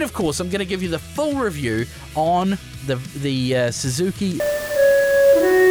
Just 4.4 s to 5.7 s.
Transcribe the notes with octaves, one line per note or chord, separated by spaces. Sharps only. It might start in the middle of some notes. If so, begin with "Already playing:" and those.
Already playing: D5
C#5
E4
F#4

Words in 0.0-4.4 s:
of course, I'm going to give you the full review on the the uh, Suzuki